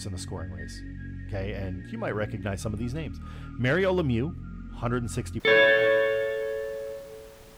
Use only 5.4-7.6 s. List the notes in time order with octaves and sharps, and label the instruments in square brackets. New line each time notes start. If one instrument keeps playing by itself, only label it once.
[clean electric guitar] A4 C#5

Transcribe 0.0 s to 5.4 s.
in the scoring race. Okay, and you might recognize some of these names Mario Lemieux, 160